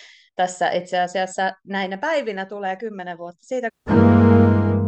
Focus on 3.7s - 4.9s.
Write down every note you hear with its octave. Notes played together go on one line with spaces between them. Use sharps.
G2 E3 G#3 A#3